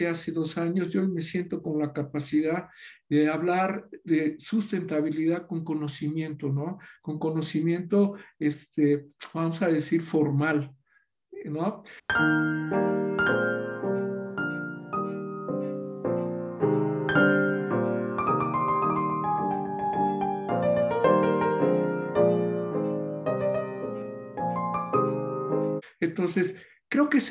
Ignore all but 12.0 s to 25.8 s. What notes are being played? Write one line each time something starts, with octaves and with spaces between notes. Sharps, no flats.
G6
D#3 A#3 F6
D#3 G3 A#3
F6
A#2 G#3 C4 G6
C3 G3 A#3
D3 F3 A#3 F6
D#3 G3 A#3 D#6
D3 G3 C4
A#2 F3 C4
C3 D#3 G#3
G6
D3 G3 C4 F6
A#2 G3 C4
D6
C3 D#3 A#3 D#6
D6
C6
C6
D#3 G3 A#3 D#6
D6
C6
C6
G#5
D3 G3 A#3 G#5
G5
G#5
G#5
D3 G3 A#3 G#5
G5
A#2 F3 C4 F5
D5
D5
A#4
D#3 G3 A#3 C5
A#4
A#4
D3 F3 G#3 C4
A#2 F3 G#3 D5
D#3 G#3 C4
C3 G3 C4 D#5
D5
D#5
A#2 G#3 C4
A#2 F3 C4 G#5
C6
D6
C3 D#3 G#3 C4 D#6
D#3 G#3 C4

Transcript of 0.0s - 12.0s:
hace dos años. Yo me siento con la capacidad de hablar de sustentabilidad con conocimiento, ¿no? Con conocimiento, este, vamos a decir, formal, ¿no?